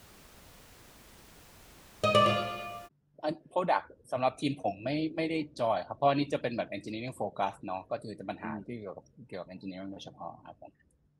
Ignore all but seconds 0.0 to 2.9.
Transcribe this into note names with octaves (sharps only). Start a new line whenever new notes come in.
D#5
D5
F4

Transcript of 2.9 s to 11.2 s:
product สำหรับทีมผมไม่ไม่ได้จอยครับเพราะนี่จะเป็นแบบ engineering focus เนาะก็คือจะปัญหาที่เกี่ยวกับเกี่ยวกับ engineering โดยเฉพาะครับผม